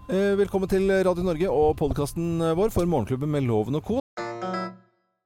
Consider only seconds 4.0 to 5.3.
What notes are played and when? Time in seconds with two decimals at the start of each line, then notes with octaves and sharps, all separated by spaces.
4.17 A#2 D4
4.42 F#3
4.54 E4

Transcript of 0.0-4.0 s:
Eh, velkommen til Radio Norge og podkasten vår for Morgenklubben med Loven og Co.